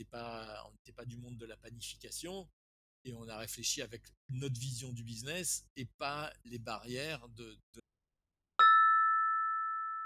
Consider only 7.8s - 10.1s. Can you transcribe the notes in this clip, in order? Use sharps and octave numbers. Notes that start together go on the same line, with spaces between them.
E6 A6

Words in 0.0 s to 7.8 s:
pas, on n'était pas du monde de la panification, et on a réfléchi avec notre vision du business et pas les barrières de, de